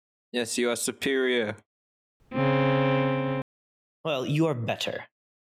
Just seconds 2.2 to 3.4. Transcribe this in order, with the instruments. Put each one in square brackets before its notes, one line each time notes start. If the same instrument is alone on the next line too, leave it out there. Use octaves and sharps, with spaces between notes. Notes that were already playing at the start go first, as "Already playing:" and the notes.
[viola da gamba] C#3 C4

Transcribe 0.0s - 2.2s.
Yes, you are superior.